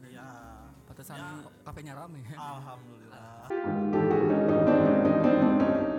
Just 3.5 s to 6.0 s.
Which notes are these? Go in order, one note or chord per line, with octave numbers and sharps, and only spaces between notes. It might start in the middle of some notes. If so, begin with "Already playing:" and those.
Already playing: F4 G4
G#2 D#3
A1 G4 A4
F#4 G#4
G#2 D#3
C#4 D#4
A1 C#4 D#4
C4 D4
G#2 D#3
C#4 D#4
A1 C#4 D#4
C4 D4
G#2 D#3
C4 D4
C2 C#4 D#4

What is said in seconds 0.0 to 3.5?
kayak. Ya. Pantesan Ya. kafenya rame. Alhamdulillah.